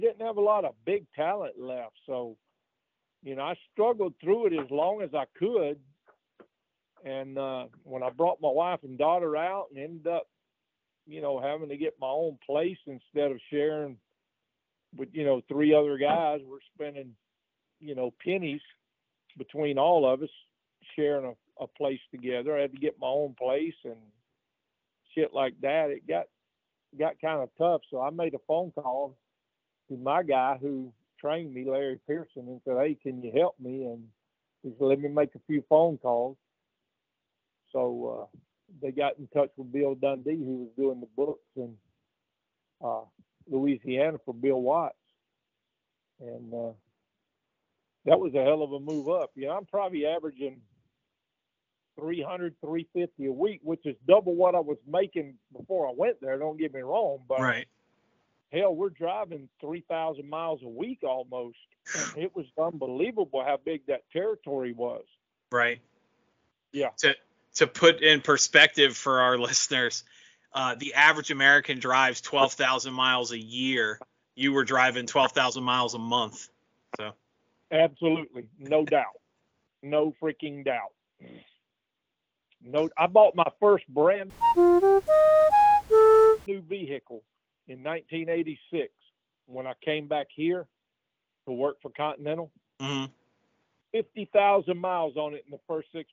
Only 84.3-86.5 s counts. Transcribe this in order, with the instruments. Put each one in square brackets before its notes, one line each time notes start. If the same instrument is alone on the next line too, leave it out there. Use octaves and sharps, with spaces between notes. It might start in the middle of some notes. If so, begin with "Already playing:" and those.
[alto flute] A#5
F4
G4
D#5
G#5
A4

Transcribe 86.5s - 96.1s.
new vehicle in 1986 when I came back here to work for Continental. Mm-hmm. 50,000 miles on it in the first six